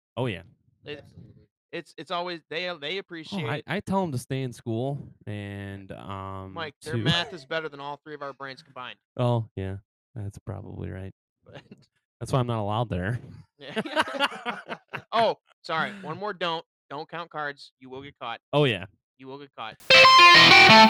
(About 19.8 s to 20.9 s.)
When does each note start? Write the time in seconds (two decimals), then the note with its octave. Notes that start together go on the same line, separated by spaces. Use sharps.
19.91 E4 C5
20.05 C6
20.19 F4
20.35 E3 D#5
20.51 F#4 G5
20.70 A3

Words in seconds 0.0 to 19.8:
Oh yeah. It, it's it's always they they Oh, appreciate. I, I tell them to stay in school and um. Mike, their to- math is better than all three of our brains combined. Oh yeah, that's probably right. But That's why I'm not allowed there. oh, sorry. One more don't. Don't count cards. You will get caught. Oh yeah. You will get caught.